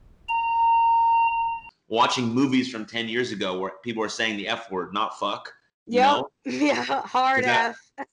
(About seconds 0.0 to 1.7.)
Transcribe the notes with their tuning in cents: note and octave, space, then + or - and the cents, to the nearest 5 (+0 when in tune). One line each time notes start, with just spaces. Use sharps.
A#5 -20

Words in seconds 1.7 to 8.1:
watching movies from ten years ago where people are saying the f word, not fuck. You know, yeah. Hard That- F.